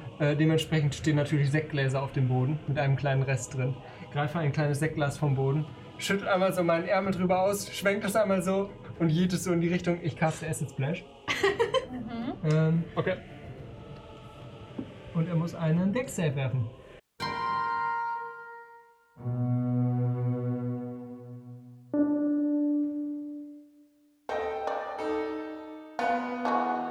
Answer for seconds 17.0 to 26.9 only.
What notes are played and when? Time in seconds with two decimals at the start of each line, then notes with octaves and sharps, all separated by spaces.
17.20 A#4 G5 C6
19.17 B2 B3
21.94 D4
24.29 C4 A4 D#5 G5
24.67 D5
24.99 D#4 A4
25.99 B3 F4 B4
26.45 E3 G#3 F#4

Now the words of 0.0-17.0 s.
Äh, dementsprechend stehen natürlich Sektgläser auf dem Boden mit einem kleinen Rest drin. Greife ein kleines Sektglas vom Boden, schüttel einmal so meinen Ärmel drüber aus, schwenkt das einmal so und jiet es so in die Richtung, ich caste Acid Splash. ähm, Okay. und er muss einen Deck-Save werfen.